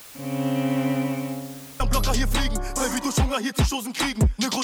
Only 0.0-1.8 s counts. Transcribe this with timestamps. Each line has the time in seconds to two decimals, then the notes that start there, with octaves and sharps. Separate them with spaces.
0.19 C#3 C4